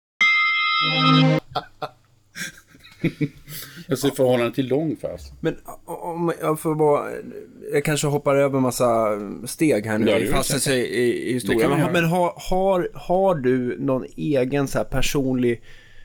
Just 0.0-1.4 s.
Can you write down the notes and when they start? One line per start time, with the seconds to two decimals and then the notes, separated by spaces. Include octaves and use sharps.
0.21 D#6 E6 C7
0.79 D#3 C4